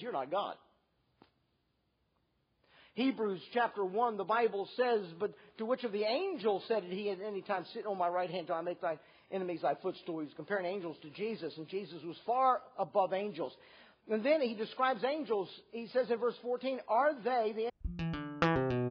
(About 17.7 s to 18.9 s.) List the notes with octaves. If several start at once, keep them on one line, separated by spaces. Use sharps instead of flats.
F3
E3
D3
E3
C3
B2